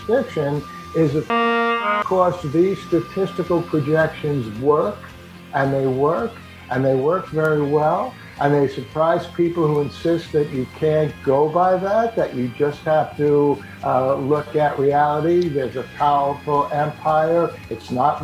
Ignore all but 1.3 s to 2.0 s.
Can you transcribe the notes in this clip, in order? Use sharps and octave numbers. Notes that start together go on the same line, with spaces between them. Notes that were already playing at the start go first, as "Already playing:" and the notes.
Already playing: A#3
G#3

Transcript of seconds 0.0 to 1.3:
fiction, is of